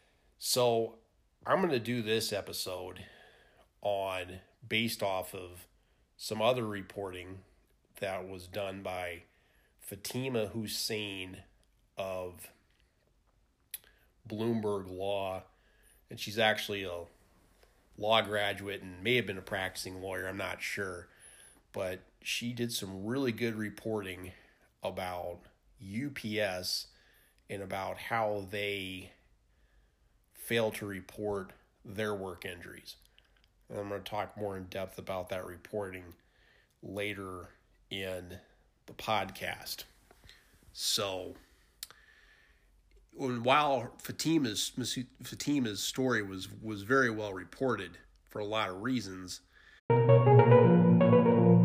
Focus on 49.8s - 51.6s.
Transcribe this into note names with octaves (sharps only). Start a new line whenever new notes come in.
B2 A#4
B2 C#5
A#2 G#4
A#4
A#2
B4
F3
A#2
A#2 C#5
B4
A#2
A#4
F3